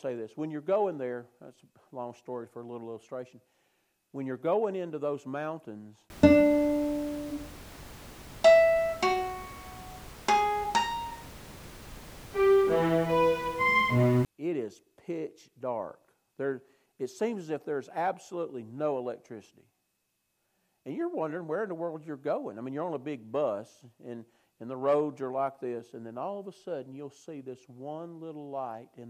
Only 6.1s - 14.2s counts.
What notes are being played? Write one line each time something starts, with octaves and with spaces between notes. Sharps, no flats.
D4
E5
F#4
G#4
A#5
G4
E3
B4
C6
B2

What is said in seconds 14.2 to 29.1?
it is pitch dark. There, it seems as if there's absolutely no electricity. And you're wondering where in the world you're going. I mean, you're on a big bus, and, and the roads are like this, and then all of a sudden you'll see this one little light in